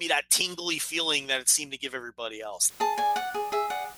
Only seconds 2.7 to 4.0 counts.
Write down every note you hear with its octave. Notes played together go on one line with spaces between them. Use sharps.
G#4 A5
D5 G#5
D5 F#5
G#4
G#4 E5
D5 F#5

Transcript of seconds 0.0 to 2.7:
me that tingly feeling that it seemed to give everybody else.